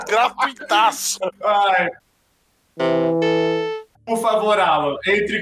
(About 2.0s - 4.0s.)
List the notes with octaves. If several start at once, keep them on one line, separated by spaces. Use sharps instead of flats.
C3 E3
A4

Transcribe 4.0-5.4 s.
por favor, Alan, entre